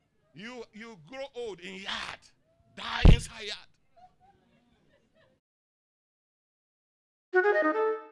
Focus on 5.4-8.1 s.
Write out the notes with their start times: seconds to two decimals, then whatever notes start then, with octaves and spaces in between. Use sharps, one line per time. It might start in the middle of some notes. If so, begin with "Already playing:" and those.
7.34 F#4
7.44 G#4
7.54 D#5
7.64 D#4
7.74 A4